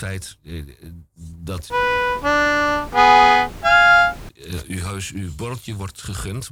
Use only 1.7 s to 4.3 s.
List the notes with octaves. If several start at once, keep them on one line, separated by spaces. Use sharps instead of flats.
B4
D4
B3 G#4
F5 G#5 F6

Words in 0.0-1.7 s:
feit eh, dat